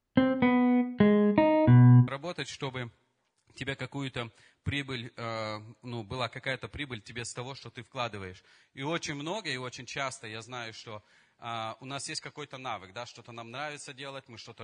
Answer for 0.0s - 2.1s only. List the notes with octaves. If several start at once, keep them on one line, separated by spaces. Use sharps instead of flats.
C4
B3
G#3
D#4
B2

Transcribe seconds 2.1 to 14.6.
работать, чтобы тебе какую-то прибыль, э, ну, была какая-то прибыль тебе с того, что ты вкладываешь. И очень много, и очень часто я знаю, что а, у нас есть какой-то навык, да, что-то нам нравится делать, мы что-то